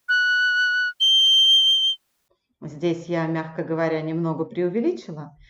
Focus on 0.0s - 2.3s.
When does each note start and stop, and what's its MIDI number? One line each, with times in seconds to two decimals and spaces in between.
0.09 0.89 90
1.00 1.91 103